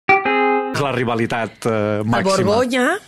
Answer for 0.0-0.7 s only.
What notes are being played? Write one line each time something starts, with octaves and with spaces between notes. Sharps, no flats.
G4
C4 G#4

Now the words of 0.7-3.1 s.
és la rivalitat eh, màxima? El Borgonya,